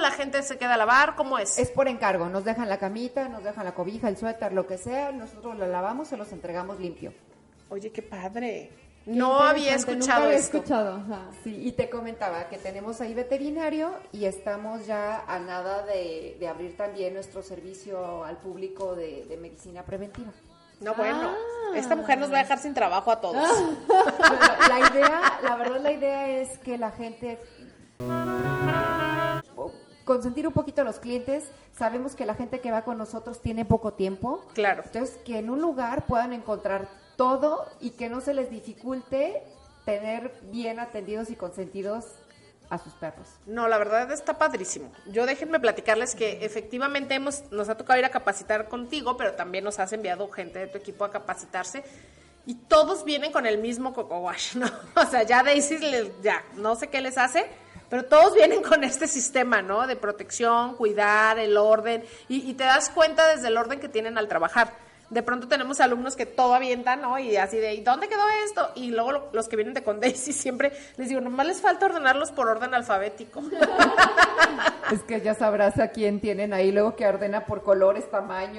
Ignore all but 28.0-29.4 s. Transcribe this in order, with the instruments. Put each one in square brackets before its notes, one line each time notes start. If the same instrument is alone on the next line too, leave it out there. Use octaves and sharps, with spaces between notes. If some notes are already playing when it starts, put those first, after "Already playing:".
Already playing: [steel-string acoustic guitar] B2
[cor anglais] E4
F#4
[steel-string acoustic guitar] C3
[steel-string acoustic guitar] C#3 [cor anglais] F#4
[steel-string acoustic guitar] C#3 [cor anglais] D#4
[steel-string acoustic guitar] C3 [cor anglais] E4
[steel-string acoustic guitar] C#3
[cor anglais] D#4
E4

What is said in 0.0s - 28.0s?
¿La gente se queda a lavar? ¿Cómo es? Es por encargo, nos dejan la camita, nos dejan la cobija, el suéter, lo que sea, nosotros lo lavamos, se los entregamos limpio. Oye, qué padre. No había interesante, nunca escuchado había esto. escuchado, ajá. Sí, y te comentaba que tenemos ahí veterinario y estamos ya a nada de, de abrir también nuestro servicio al público de, de medicina preventiva. No, bueno, Ah. esta mujer nos va a dejar sin trabajo a todos. La idea, la verdad la idea es que la gente,